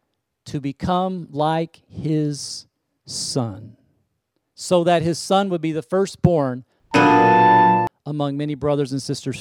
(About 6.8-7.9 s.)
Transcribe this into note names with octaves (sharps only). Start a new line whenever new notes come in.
B1 A#2 F#3 B3 D4 A4 A5 D#7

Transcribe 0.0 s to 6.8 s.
to become like his son, so that his son would be the firstborn